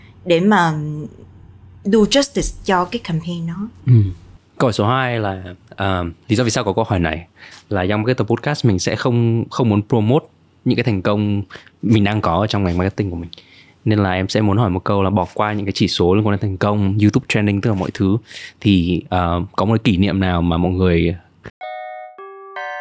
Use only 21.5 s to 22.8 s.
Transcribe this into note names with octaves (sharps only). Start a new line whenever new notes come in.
D#5 F#5
G4
D5 F#5 A#5 C6 G6 B6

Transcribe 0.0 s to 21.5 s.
để mà do justice cho cái campaign đó. Ừ. Câu hỏi số 2 là uh, lý do vì sao có câu hỏi này là trong cái tập podcast mình sẽ không không muốn promote những cái thành công mình đang có ở trong ngành marketing của mình nên là em sẽ muốn hỏi một câu là bỏ qua những cái chỉ số liên quan đến thành công YouTube trending tất cả mọi thứ thì uh, có một cái kỷ niệm nào mà mọi người